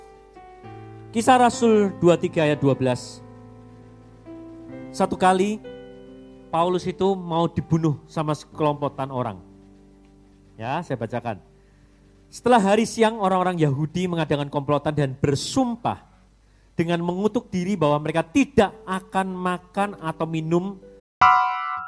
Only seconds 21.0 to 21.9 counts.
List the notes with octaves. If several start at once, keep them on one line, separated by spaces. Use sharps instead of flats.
F#5 B5 C6 D6 E6 F6